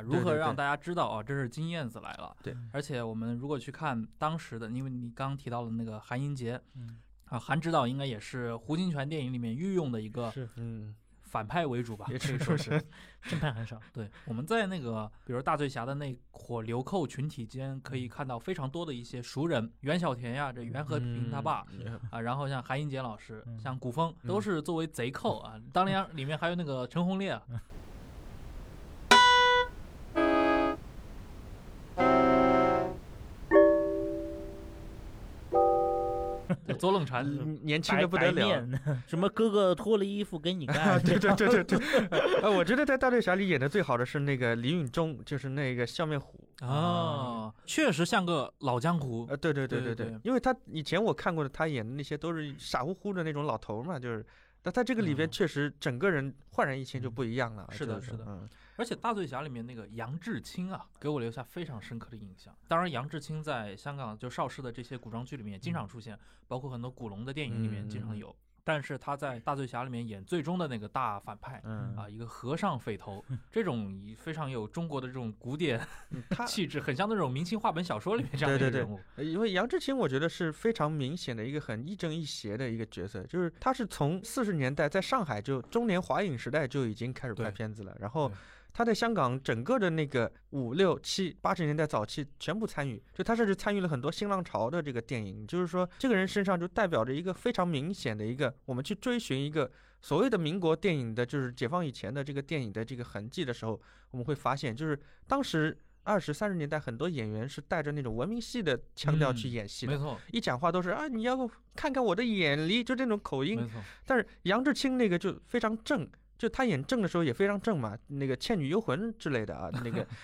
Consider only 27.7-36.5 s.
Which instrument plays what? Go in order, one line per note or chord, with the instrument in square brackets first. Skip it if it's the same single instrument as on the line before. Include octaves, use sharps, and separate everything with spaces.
[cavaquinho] B4
[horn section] C#4 D#4 E4 G#4
[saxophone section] C3 F#3 C4 E4
[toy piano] E4 G4 D5
[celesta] F4 G4 B4 D5 G5 D#6